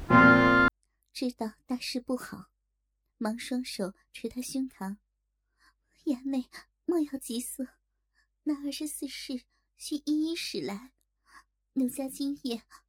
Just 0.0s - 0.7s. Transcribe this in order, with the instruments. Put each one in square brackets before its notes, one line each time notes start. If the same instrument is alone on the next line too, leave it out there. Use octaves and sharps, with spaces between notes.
[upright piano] A#2 F3 C4 [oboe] F4